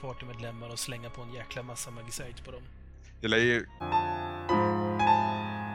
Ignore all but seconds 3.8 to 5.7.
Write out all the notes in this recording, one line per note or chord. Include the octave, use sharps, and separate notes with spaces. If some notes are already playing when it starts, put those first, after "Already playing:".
Already playing: F2 D3 F3 G#5
A5
G#2 F3 B5
G#5
A5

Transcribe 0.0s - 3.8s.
partymedlemmar och slänga på en jäkla massa magisite på dem. Det lär ju